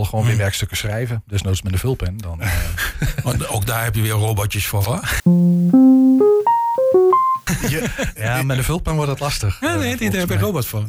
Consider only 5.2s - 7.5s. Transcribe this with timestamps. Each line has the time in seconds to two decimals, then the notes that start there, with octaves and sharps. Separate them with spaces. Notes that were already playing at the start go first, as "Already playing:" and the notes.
5.26 F3
5.73 C4
6.20 G#4
6.47 A#5
6.78 C5
6.94 F#4
7.13 C6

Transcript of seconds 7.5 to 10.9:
Je, ja, met een vulpen wordt het lastig. Ja, nee, daar heb ik robot voor.